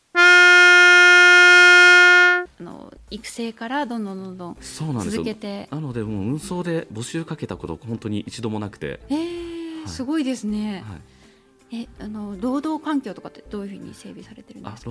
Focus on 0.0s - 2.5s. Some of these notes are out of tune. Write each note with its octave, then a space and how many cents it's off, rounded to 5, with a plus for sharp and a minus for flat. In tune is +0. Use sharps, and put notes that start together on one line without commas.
F4 +35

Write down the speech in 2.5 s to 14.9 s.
あの育成からどんどんどんどんそうなんですよ。続けて。なのでもう運送で募集かけたこと本当に一度もなくて、えーはい。すごいですね、はい、えあの労働環境とかってどういうふうに整備されてるんですか？